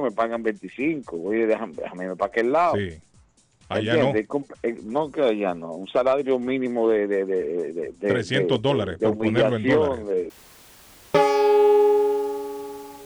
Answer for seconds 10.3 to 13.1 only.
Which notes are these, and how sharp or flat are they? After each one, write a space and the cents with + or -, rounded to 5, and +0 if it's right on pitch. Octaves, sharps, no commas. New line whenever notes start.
C#4 +40 G#4 +0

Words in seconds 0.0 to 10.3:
me pagan 25. Oye, déjame, déjame irme para aquel lado. Sí. Allá no. No, que allá no. Un salario mínimo de... de, de, de- de- 300 de- dólares, por ponerlo en De,